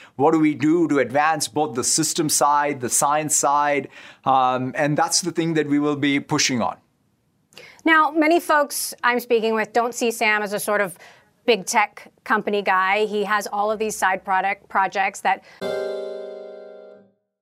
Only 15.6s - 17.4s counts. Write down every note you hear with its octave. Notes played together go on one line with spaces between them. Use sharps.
G3 G#3 B3 C#4 G4 C5